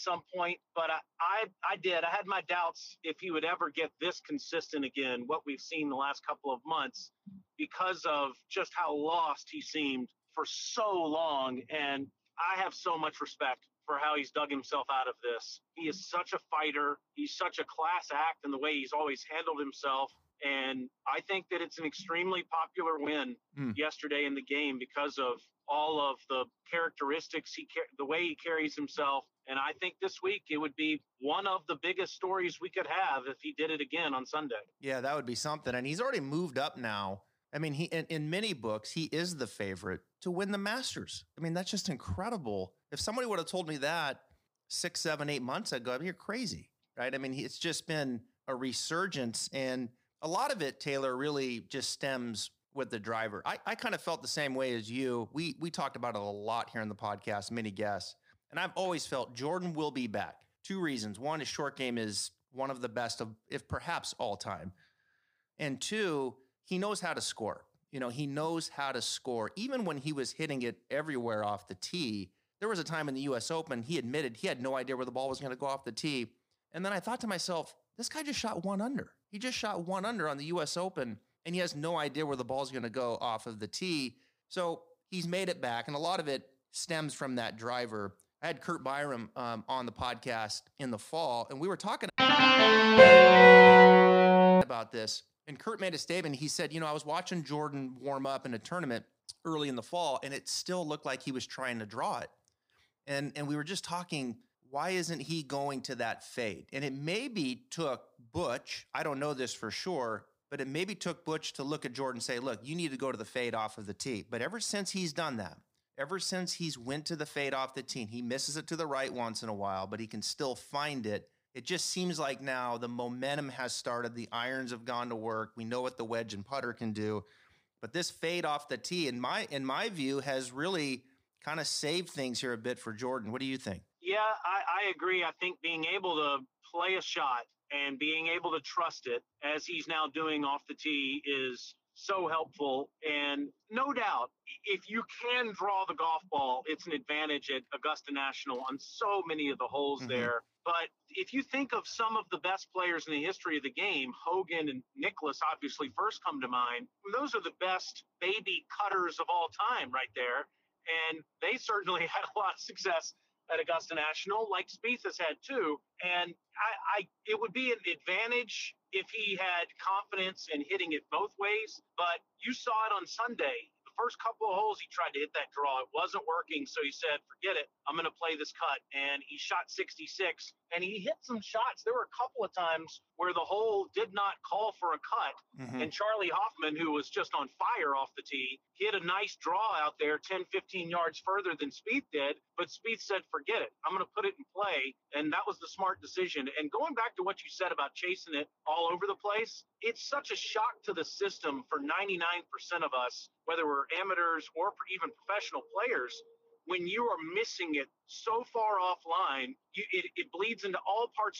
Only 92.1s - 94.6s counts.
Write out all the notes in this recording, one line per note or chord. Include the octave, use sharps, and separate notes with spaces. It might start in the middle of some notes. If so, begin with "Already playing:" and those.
C4
D4
C4
A3
F#3 C5
B4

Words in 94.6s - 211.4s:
about this. And Curt made a statement. He said, You know, I was watching Jordan warm up in a tournament early in the fall, and it still looked like he was trying to draw it. And, and we were just talking why isn't he going to that fade? And it maybe took Butch, I don't know this for sure, but it maybe took Butch to look at Jordan and say, look, you need to go to the fade off of the tee. But ever since he's done that, ever since he's went to the fade off the tee, he misses it to the right once in a while, but he can still find it. It just seems like now the momentum has started. The irons have gone to work. We know what the wedge and putter can do. But this fade off the tee, in my in my view, has really kind of saved things here a bit for Jordan. What do you think? Yeah, I, I agree. I think being able to play a shot and being able to trust it as he's now doing off the tee is so helpful. And no doubt, if you can draw the golf ball, it's an advantage at Augusta National on so many of the holes mm-hmm. there. But if you think of some of the best players in the history of the game, Hogan and Nicklaus obviously first come to mind. Those are the best baby cutters of all time, right there. And they certainly had a lot of success at Augusta National, like Spieth has had too. And I, I, it would be an advantage if he had confidence in hitting it both ways. But you saw it on Sunday. First couple of holes, he tried to hit that draw. It wasn't working, so he said, "Forget it. I'm going to play this cut." And he shot 66, and he hit some shots. There were a couple of times where the hole did not call for a cut. Mm-hmm. And Charley Hoffman, who was just on fire off the tee, hit a nice draw out there 10, 15 yards further than Spieth did. But Spieth said, forget it. I'm going to put it in play. And that was the smart decision. And going back to what you said about chasing it all over the place, it's such a shock to the system for 99% of us, whether we're amateurs or even professional players, when you are missing it so far offline, you, it, it bleeds into all parts